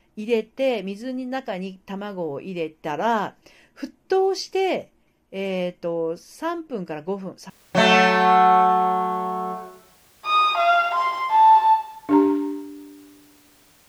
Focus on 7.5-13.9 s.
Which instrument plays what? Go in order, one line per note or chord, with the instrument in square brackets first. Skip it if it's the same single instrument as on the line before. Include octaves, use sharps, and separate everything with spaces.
[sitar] F#3 A3
[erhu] D#6
F5
C6
A5
[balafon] D4 G4 A#5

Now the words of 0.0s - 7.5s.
入れて、水の中に卵を入れたら、沸騰して、えっ、と、3分から5分、